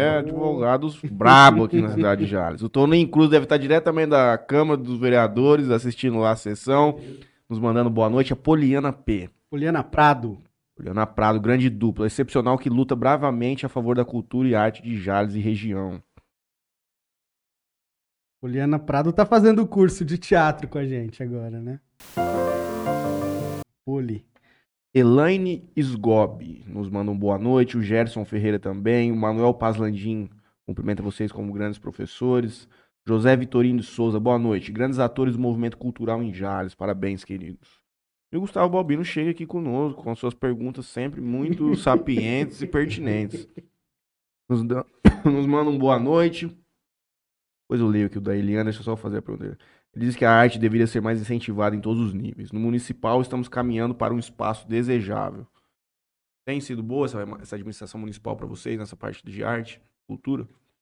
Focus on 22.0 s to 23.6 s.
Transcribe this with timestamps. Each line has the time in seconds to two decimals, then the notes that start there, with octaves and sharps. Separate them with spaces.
22.17 F2 F5
22.27 D5
22.34 F2 C5
22.47 F3 D5
22.69 A3
22.86 D3 C5 F5
23.04 G2 D5
23.21 G2 D5
23.39 D3